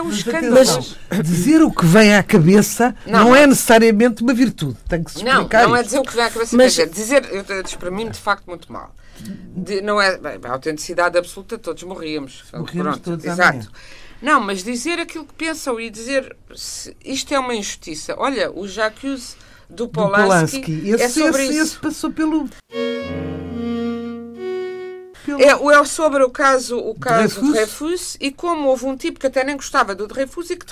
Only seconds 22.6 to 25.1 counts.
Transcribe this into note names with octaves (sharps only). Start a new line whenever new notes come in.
B3 A#4 C#5
F2 D#3
A#3
F#4